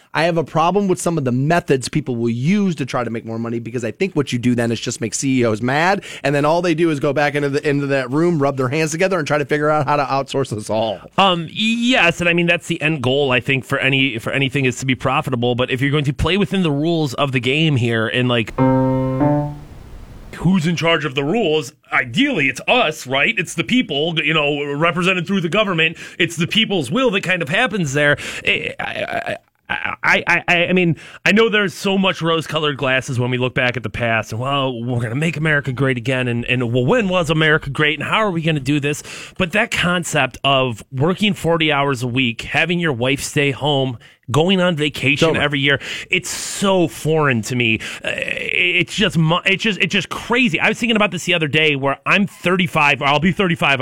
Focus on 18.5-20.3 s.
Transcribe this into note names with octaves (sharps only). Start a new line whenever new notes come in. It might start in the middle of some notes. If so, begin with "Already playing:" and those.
C3 C4
D3 D4